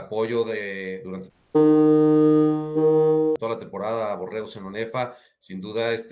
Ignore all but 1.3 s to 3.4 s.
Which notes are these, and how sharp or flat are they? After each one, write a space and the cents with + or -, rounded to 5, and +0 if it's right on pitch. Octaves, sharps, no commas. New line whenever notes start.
D#3 -25
D#3 +5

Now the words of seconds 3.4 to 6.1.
toda la temporada a Borregos en Onefa. Sin duda este